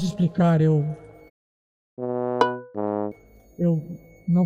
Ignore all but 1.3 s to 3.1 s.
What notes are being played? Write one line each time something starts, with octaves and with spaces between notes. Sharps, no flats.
B2
B4
G#2